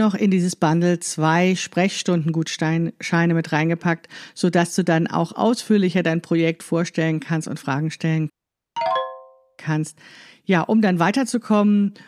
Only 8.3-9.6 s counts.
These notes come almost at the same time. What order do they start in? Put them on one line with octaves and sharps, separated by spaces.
A#5 E5 F#5 C6 C5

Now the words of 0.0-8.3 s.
noch in dieses Bundle zwei Sprechstundengutscheine mit reingepackt, sodass du dann auch ausführlicher dein Projekt vorstellen kannst und Fragen stellen